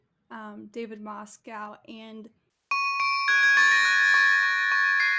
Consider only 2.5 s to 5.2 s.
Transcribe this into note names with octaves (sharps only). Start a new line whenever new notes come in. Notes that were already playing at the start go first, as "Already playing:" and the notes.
C#6 D#7
C#6 D7
F#6 G#6
G#6
C#6 A6
A#6
F#6
C#6
C#6
C#6
F#6 C7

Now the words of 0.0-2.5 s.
um, David Moscow and